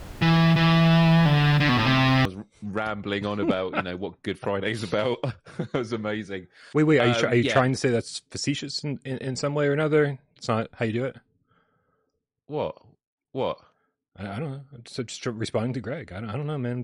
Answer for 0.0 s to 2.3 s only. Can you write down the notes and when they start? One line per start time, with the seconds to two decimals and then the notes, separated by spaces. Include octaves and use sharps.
0.22 E3
0.56 E3
1.25 D3
1.60 D3
1.69 B2
1.77 A2
1.85 C3